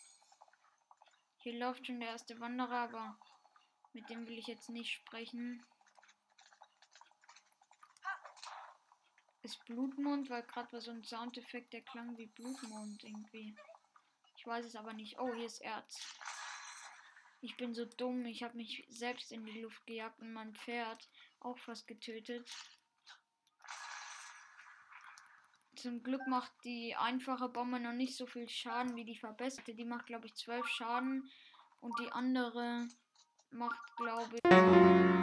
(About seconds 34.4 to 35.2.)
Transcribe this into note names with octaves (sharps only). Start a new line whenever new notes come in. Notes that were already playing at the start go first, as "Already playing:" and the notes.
F4
F#3 G#3 F#4
F#2
F4
F#2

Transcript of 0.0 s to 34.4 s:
Hier läuft schon der erste Wanderer, aber mit dem will ich jetzt nicht sprechen. Ist Blutmond, weil gerade war so ein Soundeffekt, der klang wie Blutmond irgendwie. Ich weiß es aber nicht. Oh, hier ist Erz. Ich bin so dumm. Ich habe mich selbst in die Luft gejagt und mein Pferd auch fast getötet. Zum Glück macht die einfache Bombe noch nicht so viel Schaden wie die verbesserte. Die macht, glaube ich, 12 Schaden. Und die andere macht, glaube